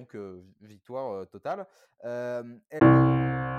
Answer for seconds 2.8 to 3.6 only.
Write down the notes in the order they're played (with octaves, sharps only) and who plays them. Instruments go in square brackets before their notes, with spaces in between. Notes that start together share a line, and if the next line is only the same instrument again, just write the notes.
[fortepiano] C2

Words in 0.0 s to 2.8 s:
Donc, euh, vi- victoire totale. Elle,